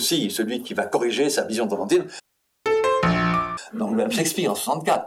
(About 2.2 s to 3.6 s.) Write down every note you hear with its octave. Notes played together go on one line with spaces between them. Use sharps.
A4
C5
A#1
D6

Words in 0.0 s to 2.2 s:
aussi, celui qui va corriger sa vision de romantisme,